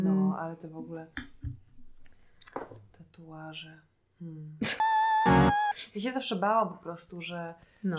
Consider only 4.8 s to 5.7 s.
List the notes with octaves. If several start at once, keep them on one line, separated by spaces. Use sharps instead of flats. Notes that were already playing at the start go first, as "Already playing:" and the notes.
Already playing: A5
D2 C#3 F#3 A#3 G#5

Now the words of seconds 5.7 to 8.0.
Ja się zawsze bałam po prostu, że, no.